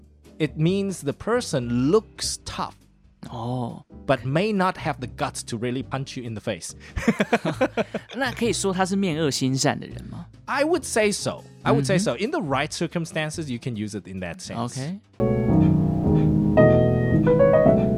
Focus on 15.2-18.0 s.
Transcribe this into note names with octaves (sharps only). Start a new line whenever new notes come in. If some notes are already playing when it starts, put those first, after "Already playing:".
Already playing: C#2 B2 A3 C#5
G#1 F#2 D#3
E1 D#2 D#3 G#3
E2 B2 A3 D#5
G#1 G#2 E3
B4
C#5
D#5
C#2 B2 F#3 A3 E5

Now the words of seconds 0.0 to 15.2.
it means the person looks tough 哦， but may not have the guts to really punch you in the face. 那可以说他是面恶心善的人吗 I would say so. I would say so. In the right circumstances, you can use it in that sense.？OK，